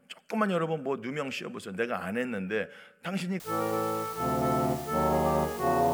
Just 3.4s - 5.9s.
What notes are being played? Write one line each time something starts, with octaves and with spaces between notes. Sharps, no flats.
A2 E3 A4
A#4
A4
D2 C3 F3 A4
A4
D#2 D#3 F#3 A4
G#4
G4
G#4
E2 C#3 F3 F#4